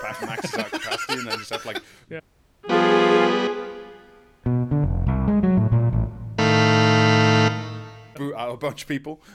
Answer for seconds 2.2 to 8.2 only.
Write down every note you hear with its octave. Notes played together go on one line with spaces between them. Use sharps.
F3 G3 B3 G#4
B2
D3
F1
C2
G#3
F#3
A2
A#2
A1
A2 D#3 A3 F5 B5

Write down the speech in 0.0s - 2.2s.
maxes out capacity, and they just have to, like Yeah.